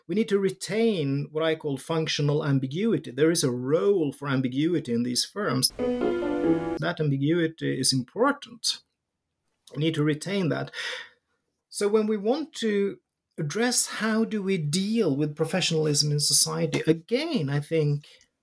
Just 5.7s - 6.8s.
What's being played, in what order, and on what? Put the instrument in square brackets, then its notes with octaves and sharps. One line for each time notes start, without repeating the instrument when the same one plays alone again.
[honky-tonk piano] B3
F4
D4
E3